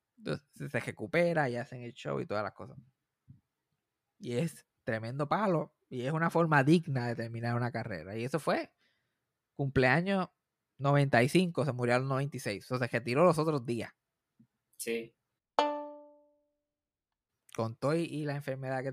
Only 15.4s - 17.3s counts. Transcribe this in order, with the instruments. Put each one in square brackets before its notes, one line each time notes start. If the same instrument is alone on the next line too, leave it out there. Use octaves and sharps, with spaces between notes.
[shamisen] D4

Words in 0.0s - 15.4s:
Entonces se recupera y hacen el show y todas las cosas. Y es tremendo palo. Y es una forma digna de terminar una carrera. Y eso fue cumpleaños 95, se murió a los 96. O sea, se retiró los otros días. Sí.